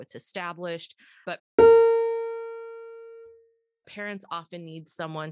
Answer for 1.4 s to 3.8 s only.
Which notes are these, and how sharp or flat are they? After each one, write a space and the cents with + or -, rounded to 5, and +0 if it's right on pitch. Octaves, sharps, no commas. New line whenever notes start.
A#4 -30